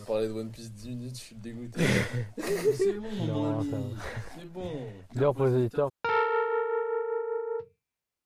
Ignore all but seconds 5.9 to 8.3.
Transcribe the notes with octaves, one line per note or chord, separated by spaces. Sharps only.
A4 A#4